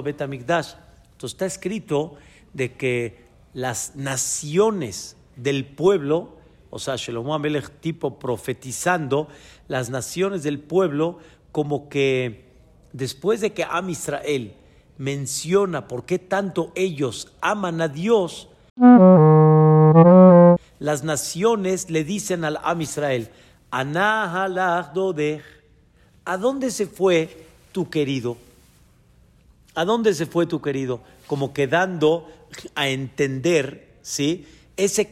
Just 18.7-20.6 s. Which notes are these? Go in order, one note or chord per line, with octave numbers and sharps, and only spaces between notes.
B3
F#3
D#3
E3
F3
F#3
F3